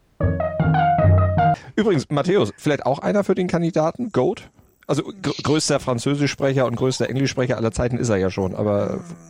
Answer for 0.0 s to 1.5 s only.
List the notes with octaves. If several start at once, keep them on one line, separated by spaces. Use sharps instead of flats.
F2 D#3 C#5
D#5
F2 D#3 F5
F#5
F5
D#3 D#5
F#2
D#5
D#3 F5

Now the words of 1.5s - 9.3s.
Übrigens, Matthäus, vielleicht auch einer für den Kandidaten? Goat? Also gr größter Französischsprecher und größter Englischsprecher aller Zeiten ist er ja schon, aber